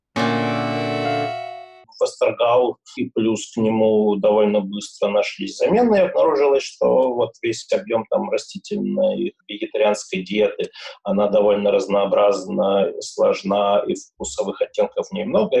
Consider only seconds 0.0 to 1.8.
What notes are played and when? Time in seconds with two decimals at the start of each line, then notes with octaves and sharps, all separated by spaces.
0.16 A#2 D3 A#3 C#4 F#4 E5
1.05 F5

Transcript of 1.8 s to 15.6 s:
восторгал, и плюс к нему довольно быстро нашлись замены, и обнаружилось, что вот весь объем там растительной вегетарианской диеты, она довольно разнообразна, сложна, и вкусовых оттенков немного.